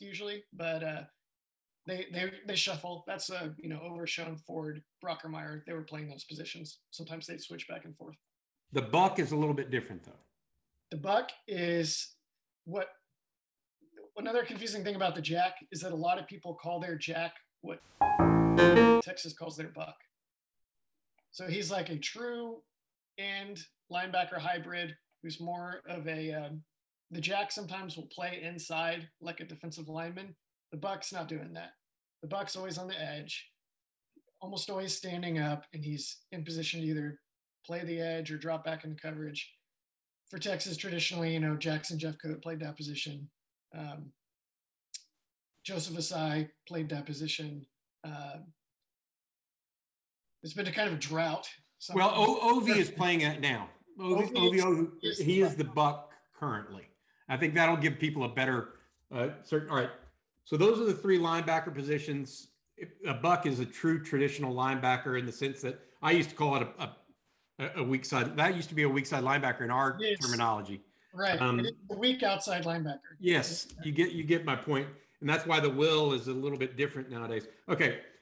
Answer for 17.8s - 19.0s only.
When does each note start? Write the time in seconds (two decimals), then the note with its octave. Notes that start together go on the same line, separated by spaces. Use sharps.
18.01 G#5
18.19 A1
18.58 F3
18.76 A#3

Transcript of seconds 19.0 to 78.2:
Texas calls their buck. So he's like a true end linebacker hybrid who's more of a um, the Jack sometimes will play inside like a defensive lineman. The Buck's not doing that. The Buck's always on the edge, almost always standing up, and he's in position to either play the edge or drop back into coverage. For Texas, traditionally, you know, Jackson Jeffcoat played that position. Um, Joseph Ossai played that position. Uh, it's been a kind of a drought. Well, o- Ovie is playing it now. Ovie, Ovie, Ovie is he is the buck currently. I think that'll give people a better uh, certain. All right, so those are the three linebacker positions. A buck is a true traditional linebacker in the sense that I used to call it a, a, a weak side. That used to be a weak side linebacker in our yes. terminology. Right, um, a weak outside linebacker. Yes, you get you get my point, and that's why the will is a little bit different nowadays. Okay,